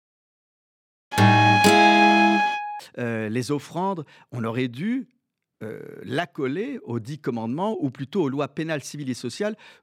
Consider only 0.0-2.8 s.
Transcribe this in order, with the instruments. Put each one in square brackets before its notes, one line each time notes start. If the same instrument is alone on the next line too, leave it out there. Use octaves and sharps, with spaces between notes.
[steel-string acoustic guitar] A2 G3 D#4 [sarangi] G#5
[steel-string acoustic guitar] G#3 E4 F5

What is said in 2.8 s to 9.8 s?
euh, les offrandes. On aurait dû euh, l'accoler aux dix commandements, ou plutôt aux lois pénales, civiles et sociales,